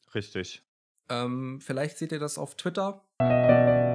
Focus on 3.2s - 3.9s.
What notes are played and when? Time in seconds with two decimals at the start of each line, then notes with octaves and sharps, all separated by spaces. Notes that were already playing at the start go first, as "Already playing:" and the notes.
Already playing: B2 E5
3.30 D#5
3.44 D#5
3.49 B2 D5
3.67 D5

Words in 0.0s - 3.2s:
Richtig. Ähm, vielleicht seht ihr das auf Twitter.